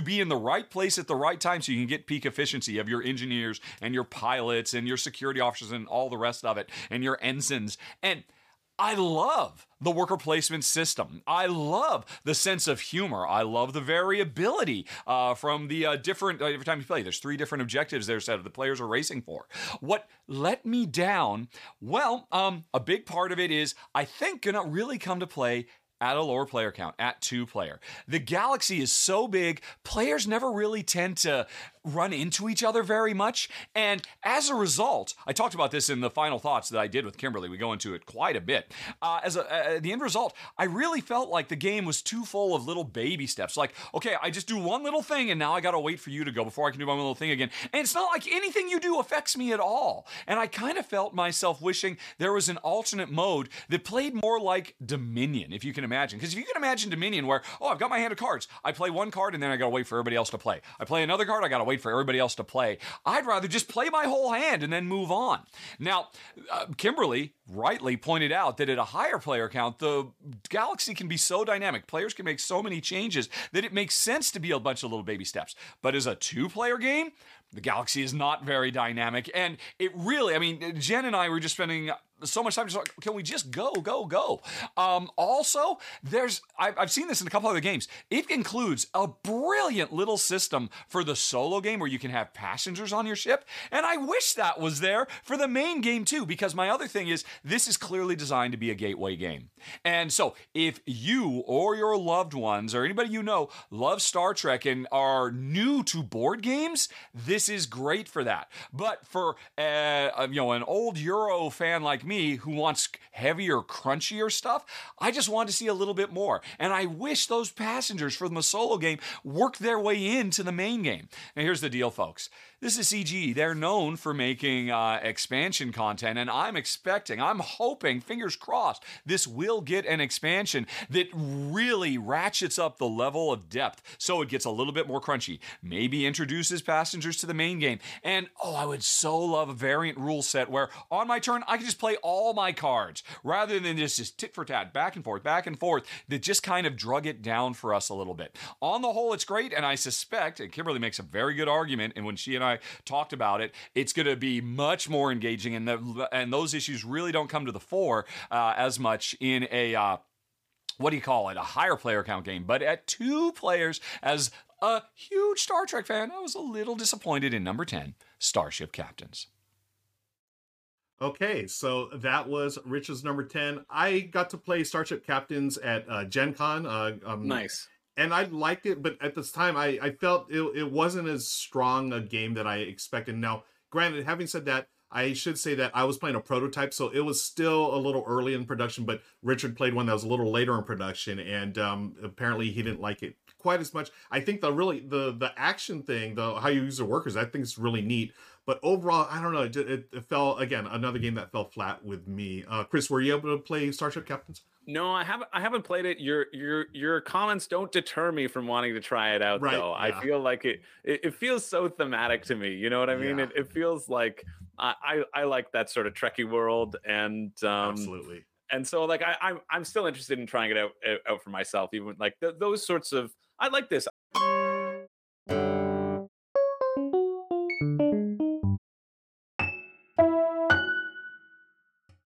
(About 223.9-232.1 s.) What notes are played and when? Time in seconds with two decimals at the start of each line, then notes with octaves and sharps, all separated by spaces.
224.15 G3 C#5 C6 C#6
225.29 F#2 D3 G3
226.35 C#5
226.61 C5
226.77 C#4
226.93 F#4
227.31 F4
227.50 C#7
227.61 D3
227.79 D4
227.92 G#3
228.20 D#4
228.43 G2
229.39 E7
229.98 E4
230.50 F#6